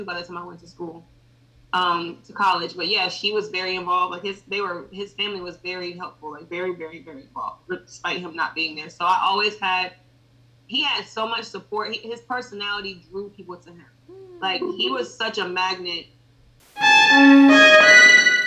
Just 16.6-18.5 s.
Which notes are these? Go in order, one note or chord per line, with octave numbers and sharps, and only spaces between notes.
G#5 A5
C#4
D#5 G#6
F#6 B6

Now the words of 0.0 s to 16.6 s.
by the time i went to school um, to college. But yeah, she was very involved. Like his, they were, his family was very helpful, like very, very, very involved, despite him not being there. So I always had he had so much support. He, his personality drew people to him. Like he was such a magnet.